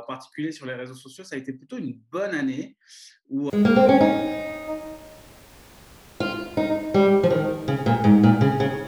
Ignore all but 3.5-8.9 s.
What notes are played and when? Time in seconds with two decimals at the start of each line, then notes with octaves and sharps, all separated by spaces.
3.53 G#3
3.65 A#3
3.76 C4
3.89 C#4
4.01 D#4
6.20 F4
6.57 D#4
6.94 G3
7.23 F3
7.30 D#3
7.68 C#3
7.86 A#2
8.04 G#2
8.23 A#2
8.41 C#3
8.60 C#3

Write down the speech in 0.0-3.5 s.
en particulier sur les réseaux sociaux, ça a été plutôt une bonne année où